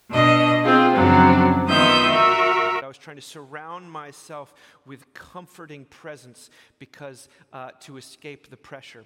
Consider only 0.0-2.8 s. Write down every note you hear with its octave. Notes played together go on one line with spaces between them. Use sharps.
B2 D4 D#5
C4 F4 G#4
F#2 C#3 F3 F#3 C4 D4
D#3 B3 F4 E5 D#6 G6
F#4 A#4 E5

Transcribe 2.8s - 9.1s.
I was trying to surround myself with comforting presence because uh, to escape the pressure.